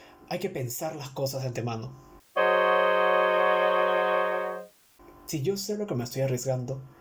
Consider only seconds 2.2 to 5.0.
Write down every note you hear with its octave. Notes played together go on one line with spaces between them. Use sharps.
F#3 F#4 G#4 C5 C#5 D#5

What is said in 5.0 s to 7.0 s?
Si yo sé lo que me estoy arriesgando,